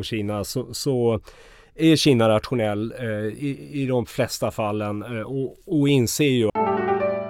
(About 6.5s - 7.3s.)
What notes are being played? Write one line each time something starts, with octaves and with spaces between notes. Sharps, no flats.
A2 G3 A4
G4
F#4
G4
D5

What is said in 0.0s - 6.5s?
Kina så, så är Kina rationell eh, i, i de flesta fallen eh, och, och inser ju